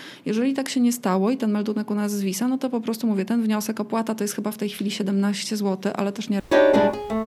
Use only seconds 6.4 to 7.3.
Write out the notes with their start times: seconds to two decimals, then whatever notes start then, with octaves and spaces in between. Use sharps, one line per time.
6.51 D4 D#4 F#4 G4 B4 C#5
6.73 B2 G3 G#3 D4 E4 G#4
6.93 G#4
7.10 A3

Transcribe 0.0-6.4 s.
Jeżeli tak się nie stało i ten meldunek u nas zwisa, no to po prostu mówię, ten wniosek opłata to jest chyba w tej chwili 17 zł, ale też nie